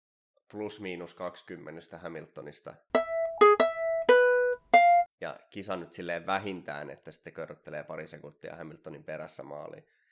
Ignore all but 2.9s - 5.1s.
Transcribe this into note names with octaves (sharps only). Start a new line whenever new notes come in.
E5
G#4
E5
B4
F5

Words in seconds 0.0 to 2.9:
plus miinus 20 Hamiltonista